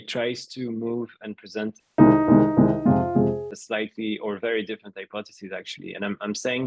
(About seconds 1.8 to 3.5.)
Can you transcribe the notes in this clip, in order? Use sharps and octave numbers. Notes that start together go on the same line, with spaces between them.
C2 C3 D#3 G#3 D#4
C2 C3 D#3 G#3
C2 C3 D#3 G#3
F2 C3 G#3 F4
F2 C3 G#3 G#4